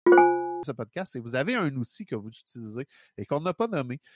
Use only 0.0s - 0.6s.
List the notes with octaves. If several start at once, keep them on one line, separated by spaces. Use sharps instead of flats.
F4
C5
G#5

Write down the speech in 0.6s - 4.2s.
ce podcast, et vous avez un outil que vous utilisez et qu'on n'a pas nommé